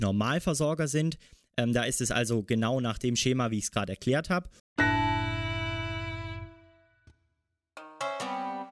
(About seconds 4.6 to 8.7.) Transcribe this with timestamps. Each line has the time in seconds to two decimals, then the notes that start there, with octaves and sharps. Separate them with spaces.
4.78 F#1 A2 D4 E4 A5 F#6 A#6
7.77 D#3
8.01 C#4 C5 E5
8.20 G3 B3 C4